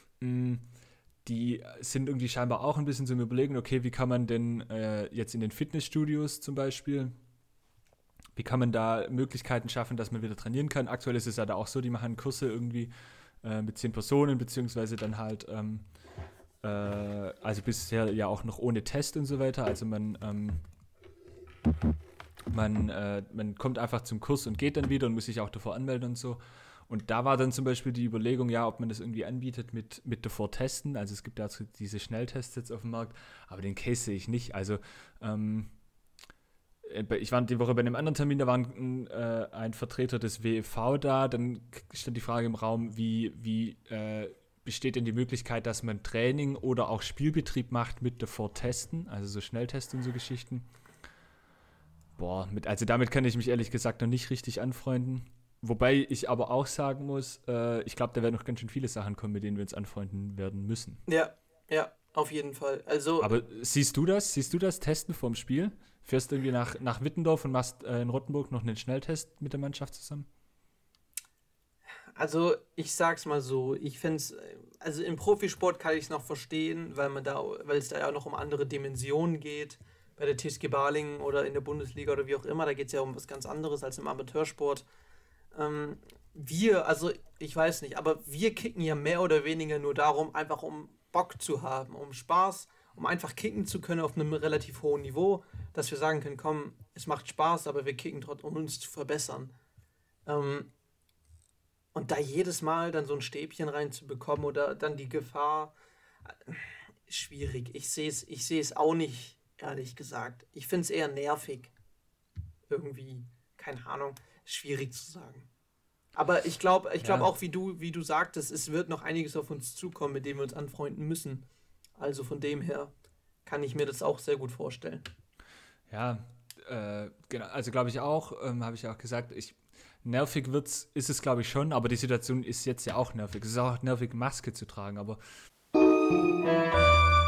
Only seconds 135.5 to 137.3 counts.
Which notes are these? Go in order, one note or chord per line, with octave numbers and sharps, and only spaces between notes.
D#4 F#4 A4 D#6
F3 F4
E3 E4
E2 D5 D6 F#6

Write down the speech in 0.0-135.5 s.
Mm, die sind irgendwie scheinbar auch ein bisschen zum Überlegen, okay, wie kann man denn äh, jetzt in den Fitnessstudios zum Beispiel wie kann man da Möglichkeiten schaffen, dass man wieder trainieren kann? Aktuell ist es ja da auch so, die machen Kurse irgendwie äh, mit zehn Personen, beziehungsweise dann halt, ähm, äh, also bisher ja auch noch ohne Test und so weiter. Also man, ähm, man, äh, man kommt einfach zum Kurs und geht dann wieder und muss sich auch davor anmelden und so. Und da war dann zum Beispiel die Überlegung, ja, ob man das irgendwie anbietet mit, mit davor testen. Also es gibt dazu diese Schnelltests jetzt auf dem Markt, aber den Case sehe ich nicht. Also ähm, äh, ich war die Woche bei einem anderen Termin, da war ein, äh, ein Vertreter des WEV da, dann stand die Frage im Raum, wie, wie äh, besteht denn die Möglichkeit, dass man Training oder auch Spielbetrieb macht mit davor testen, also so Schnelltests und so Geschichten. Boah, mit, also damit kann ich mich ehrlich gesagt noch nicht richtig anfreunden. Wobei ich aber auch sagen muss, äh, ich glaube, da werden noch ganz schön viele Sachen kommen, mit denen wir uns anfreunden werden müssen. Ja, ja, auf jeden Fall. Also, aber siehst du das? Siehst du das Testen vorm Spiel? Fährst du irgendwie nach, nach Wittendorf und machst äh, in Rottenburg noch einen Schnelltest mit der Mannschaft zusammen? Also, ich sag's mal so, ich find's, also im Profisport kann ich es noch verstehen, weil man da, weil es da ja noch um andere Dimensionen geht. Bei der TSG Balingen oder in der Bundesliga oder wie auch immer, da geht es ja um was ganz anderes als im Amateursport. Ähm, wir, also ich weiß nicht, aber wir kicken ja mehr oder weniger nur darum, einfach um Bock zu haben, um Spaß, um einfach kicken zu können auf einem relativ hohen Niveau, dass wir sagen können, komm, es macht Spaß, aber wir kicken trotzdem, um uns zu verbessern. Ähm, und da jedes Mal dann so ein Stäbchen reinzubekommen oder dann die Gefahr, äh, schwierig. Ich sehe es ich seh's auch nicht, ehrlich gesagt. Ich finde es eher nervig. Irgendwie, keine Ahnung, schwierig zu sagen. Aber ich glaube ich glaub ja. auch, wie du, wie du sagtest, es wird noch einiges auf uns zukommen, mit dem wir uns anfreunden müssen. Also von dem her kann ich mir das auch sehr gut vorstellen. Ja, äh, genau, also glaube ich auch, ähm, habe ich auch gesagt, ich, nervig wird's, ist es glaube ich schon, aber die Situation ist jetzt ja auch nervig. Es ist auch nervig, Maske zu tragen, aber